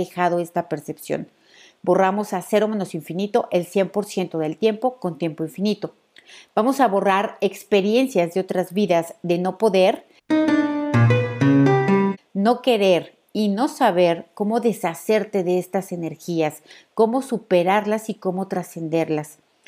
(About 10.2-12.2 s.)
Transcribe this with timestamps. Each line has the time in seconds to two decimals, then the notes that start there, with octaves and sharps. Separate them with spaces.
10.30 D#4
10.48 D4
10.94 A#2
11.10 B4
11.41 C#3
11.66 G4
11.88 G3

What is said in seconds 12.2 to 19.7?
no querer y no saber cómo deshacerte de estas energías, cómo superarlas y cómo trascenderlas.